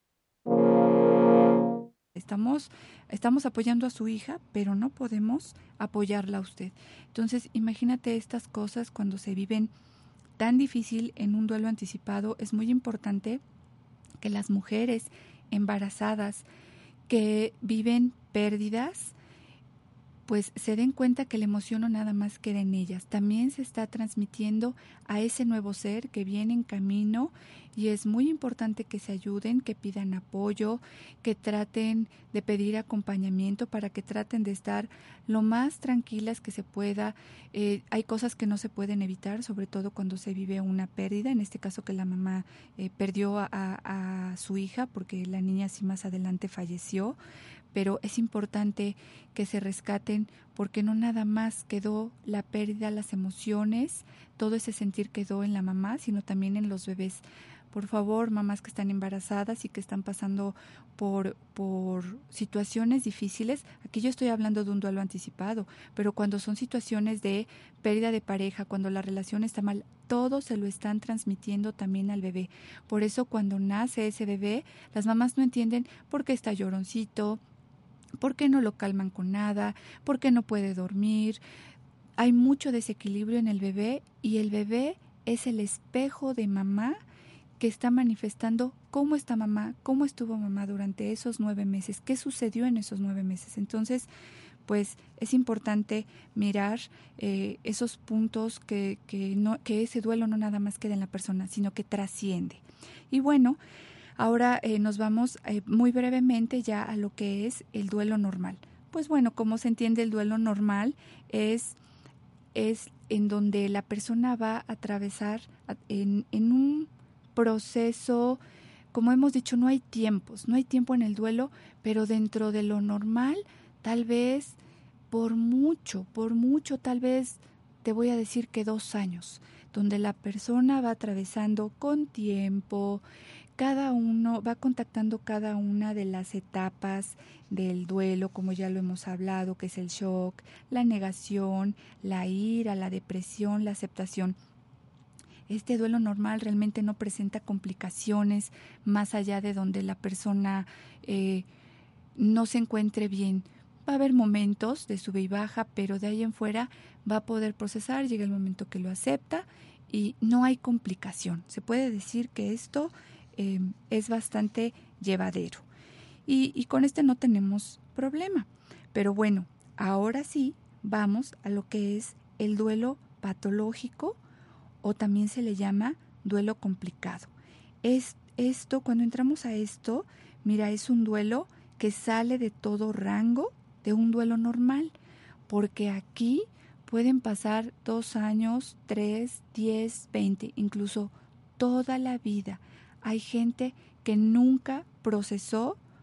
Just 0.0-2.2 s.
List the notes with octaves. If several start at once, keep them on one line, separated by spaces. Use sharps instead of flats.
C#3 F3 A#3